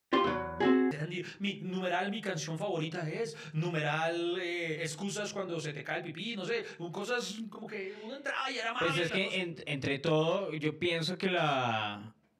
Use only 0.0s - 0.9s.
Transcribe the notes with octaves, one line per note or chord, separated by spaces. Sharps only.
F4 G4 C6
E2 F#3
C4 F#4 G#4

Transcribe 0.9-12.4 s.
Eran, mi, numeral, mi canción favorita es. Numeral, eh, excusas cuando se te cae el pipí, no sé. Cosas como que uno entraba y era más. Pues es que en- entre todo, yo pienso que la